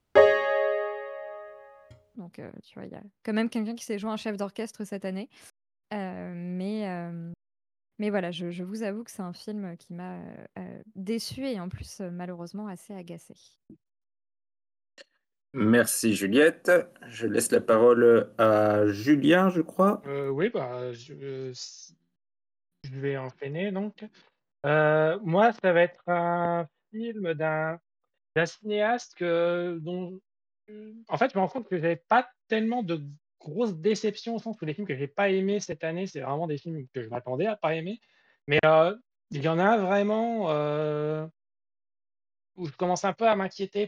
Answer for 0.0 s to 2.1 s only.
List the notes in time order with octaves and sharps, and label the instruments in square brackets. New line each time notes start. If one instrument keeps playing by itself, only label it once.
[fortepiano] G#4 C#5 D#5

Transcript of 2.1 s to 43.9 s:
Donc, euh, tu vois, il y a quand même quelqu'un qui s'est joué un chef d'orchestre cette année. Euh, mais, mais voilà, je, vous avoue que c'est un film qui m'a déçu et en plus, malheureusement, assez agacé. Merci Juliette. Je laisse la parole à Julien, je crois. oui, bah, je, je vais enchaîner donc. Euh, moi, ça va être un film d'un cinéaste que, dont, en fait, je me rends compte que j'avais pas tellement de grosse déception au sens où les films que j'ai pas aimés cette année, c'est vraiment des films que je m'attendais à pas aimer. Mais euh, il y en a vraiment euh, où je commence un peu à m'inquiéter